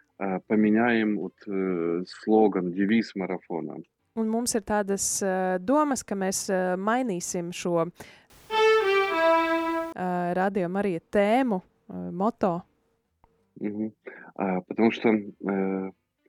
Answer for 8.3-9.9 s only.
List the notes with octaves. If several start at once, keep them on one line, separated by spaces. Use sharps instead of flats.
A4
G4
E4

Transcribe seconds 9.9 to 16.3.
radio Marija tēmu, uh, moto. Угу. А, потому что э,